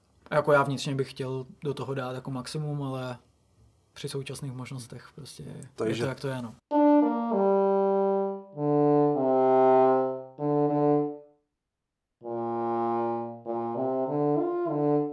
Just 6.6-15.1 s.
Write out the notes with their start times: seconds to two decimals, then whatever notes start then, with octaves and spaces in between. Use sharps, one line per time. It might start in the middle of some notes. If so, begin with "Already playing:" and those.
6.71 D4
7.02 A#3
7.33 G3
8.55 D3
9.17 C3
10.39 D3
10.69 D3
12.23 A#2
13.45 A#2
13.76 C3
14.08 D3
14.38 F4
14.69 D3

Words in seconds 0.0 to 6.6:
A jako já vnitřně bych chtěl do toho dát jako maximum, ale při současných možnostech prostě je Takže- to jak to je, no.